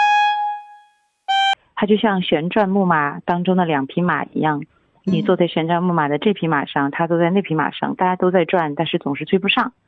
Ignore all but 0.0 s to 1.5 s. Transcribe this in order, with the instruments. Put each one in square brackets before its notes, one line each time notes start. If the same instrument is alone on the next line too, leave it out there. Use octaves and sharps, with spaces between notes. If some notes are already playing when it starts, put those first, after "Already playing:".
Already playing: [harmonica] G#5
G5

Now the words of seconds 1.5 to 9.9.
他就像旋转木马当中的两匹马一样，你坐在旋转木马的这匹马上，他坐在那匹马上，大家都在转，但是总是追不上。